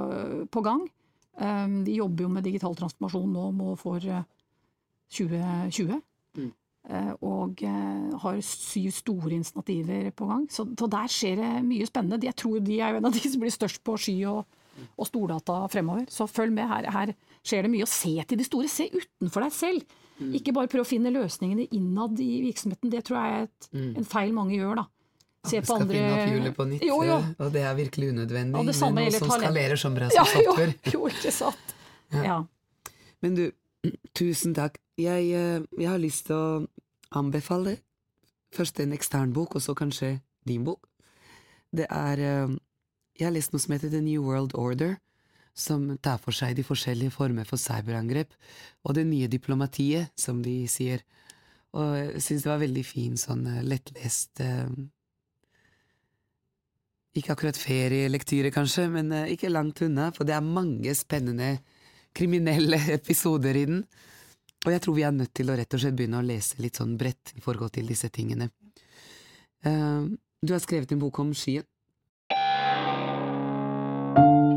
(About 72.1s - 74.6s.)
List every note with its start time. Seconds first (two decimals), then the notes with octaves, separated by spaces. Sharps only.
72.32 C#2 G5
74.16 D3 F5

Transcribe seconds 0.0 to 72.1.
på gang. Um, de jobber jo med digital transformasjon nå for 2020. Eh, mm. Eh, og eh, har syv store initiativer på gang. Så, så, der skjer det mye spennende. Jeg tror de er jo en av de som blir størst på sky og, og stordata fremover. Så følg med, her, her, skjer det mye. å se til de store, se utenfor deg selv. Mm. Ikke bare prøve å finne løsningene innad i virksomheten. Det tror jeg er et, mm. en feil mange gjør, da. Se på andre Skal finne opp hjulet på nytt, jo, jo. og det er virkelig unødvendig. Ja, Men noe som skalerer som bra som ja, software. Jo, jo, ikke sant. Ja. ja. Men du, tusen takk. Jeg, eh, jeg har lyst til å anbefale først en ekstern bok, og så kanskje din bok. Det er eh, Jeg har lest noe som heter The New World Order, som tar for seg de forskjellige former for cyberangrep, og det nye diplomatiet, som de sier. Og jeg syns det var veldig fin, sånn eh, lettlest Ikke akkurat ferielektyre, kanskje, men ikke langt unna, for det er mange spennende kriminelle episoder i den. Og jeg tror vi er nødt til å rett og slett begynne å lese litt sånn bredt i forhold til disse tingene. Du har skrevet en bok om skyen.